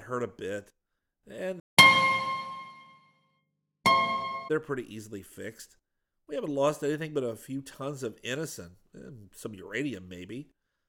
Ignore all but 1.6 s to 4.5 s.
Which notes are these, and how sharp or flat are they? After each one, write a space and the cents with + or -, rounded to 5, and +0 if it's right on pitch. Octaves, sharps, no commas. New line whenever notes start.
C6 +30
C6 +45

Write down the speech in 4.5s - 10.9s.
they're pretty easily fixed. We haven't lost anything but a few tons of inoson, and some uranium maybe.